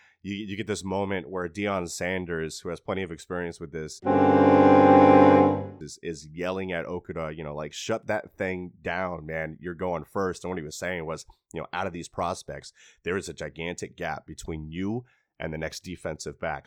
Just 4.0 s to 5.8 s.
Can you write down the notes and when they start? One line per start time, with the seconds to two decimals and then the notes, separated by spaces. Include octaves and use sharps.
4.05 G2 D3 A#3 C4 C#4 F#4